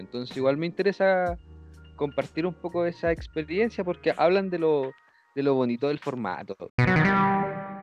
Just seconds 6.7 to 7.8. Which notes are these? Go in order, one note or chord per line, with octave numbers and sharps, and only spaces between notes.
B2
F#3
D#3
G3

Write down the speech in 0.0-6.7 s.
Entonces igual me interesa compartir un poco esa experiencia porque hablan de lo, de lo bonito del formato,